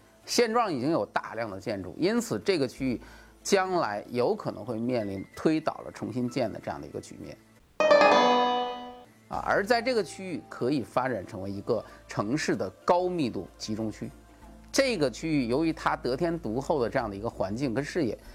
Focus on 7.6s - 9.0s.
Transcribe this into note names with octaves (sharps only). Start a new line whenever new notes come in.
D#5
D5
G#4
B3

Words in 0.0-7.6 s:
现状已经有大量的建筑，因此这个区域将来有可能会面临推倒了重新建的这样的一个局面